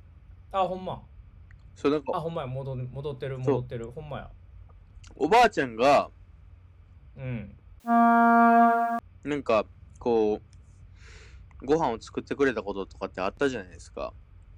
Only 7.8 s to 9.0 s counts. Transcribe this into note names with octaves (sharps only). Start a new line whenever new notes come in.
A#3